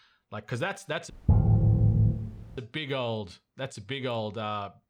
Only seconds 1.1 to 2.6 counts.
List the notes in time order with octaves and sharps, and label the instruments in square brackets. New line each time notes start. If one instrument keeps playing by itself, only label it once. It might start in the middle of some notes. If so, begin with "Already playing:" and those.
[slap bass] D1 G#1 A2 F3